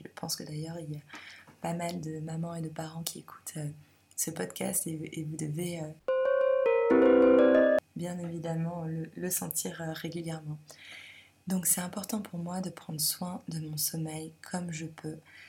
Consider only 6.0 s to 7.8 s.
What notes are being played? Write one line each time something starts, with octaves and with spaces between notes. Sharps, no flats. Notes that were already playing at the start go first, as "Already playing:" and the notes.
C5
C#5
C5
A#4
C4 E4 G4 B4
C5
B4
C5
D5
D#5